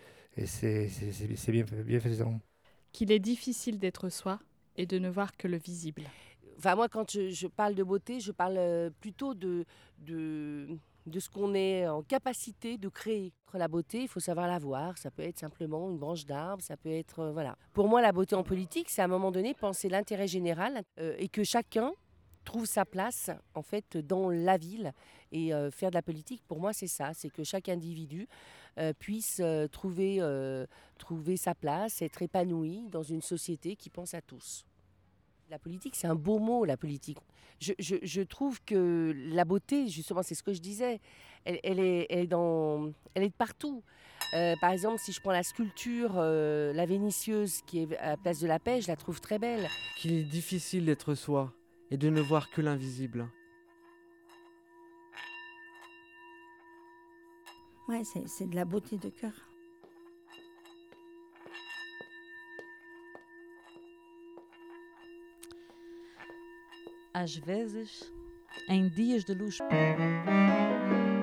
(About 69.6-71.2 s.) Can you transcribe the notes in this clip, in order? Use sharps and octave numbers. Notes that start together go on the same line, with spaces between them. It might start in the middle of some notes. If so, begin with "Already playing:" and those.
Already playing: C#4 E4
D#3
E3
G3 D#4 G4
C#4 E4
G#3
B3 D#4
G3
A#3 C#4